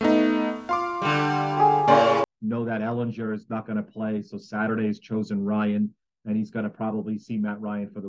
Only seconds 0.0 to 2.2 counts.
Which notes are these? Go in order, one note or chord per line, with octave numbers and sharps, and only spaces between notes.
A3 B3 D#4
F4 F5 C6 D6
D3 G3
G4 G#4
A2 C#3 A#3 C#4 D5 A#5 C6